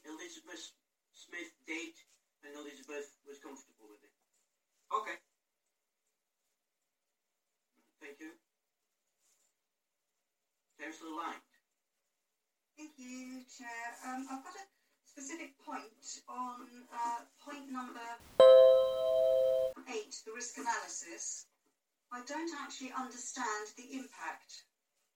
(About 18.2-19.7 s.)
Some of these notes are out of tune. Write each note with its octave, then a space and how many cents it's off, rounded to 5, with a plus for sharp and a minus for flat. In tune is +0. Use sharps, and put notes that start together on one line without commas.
C5 +0 E5 -25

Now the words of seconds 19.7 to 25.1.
eight, the risk analysis. I don't actually understand the impact.